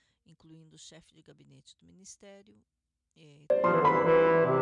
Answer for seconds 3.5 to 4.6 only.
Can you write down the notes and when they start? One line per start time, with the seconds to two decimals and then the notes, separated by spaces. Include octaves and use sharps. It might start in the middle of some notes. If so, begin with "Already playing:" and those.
Already playing: C5 D5
3.64 F3 C6
3.73 E3
3.81 D3
3.85 E3 B5
4.04 E3
4.45 C3